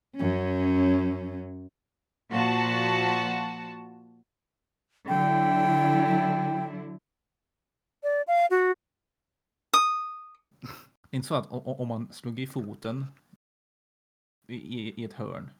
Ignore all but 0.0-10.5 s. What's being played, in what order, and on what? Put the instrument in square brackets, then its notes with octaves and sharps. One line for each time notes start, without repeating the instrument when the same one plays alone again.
[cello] F#2 C#4
[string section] A#2 F3 F#4 A5
[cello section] D3 F#3 E4 [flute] G5
[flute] D5
F5
F#4
[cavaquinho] D#6